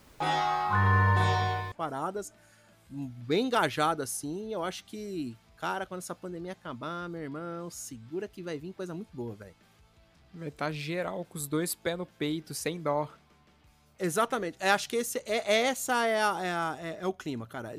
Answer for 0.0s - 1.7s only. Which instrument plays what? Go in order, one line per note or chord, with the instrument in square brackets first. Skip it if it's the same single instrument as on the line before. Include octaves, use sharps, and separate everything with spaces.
[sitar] D#3 C4 F#4 [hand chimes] G#5
[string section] G2 A#4 [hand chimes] C6 F#6 A6
[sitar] D#3 F#4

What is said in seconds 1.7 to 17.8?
paradas, bem engajada assim. Eu acho que, cara, quando essa pandemia acabar, meu irmão, segura que vai vir coisa muito boa, velho. Vai estar geral com os dois pés no peito, sem dó. Exatamente. É, acho que esse, é, essa é, a- é, a- é- é o clima, cara.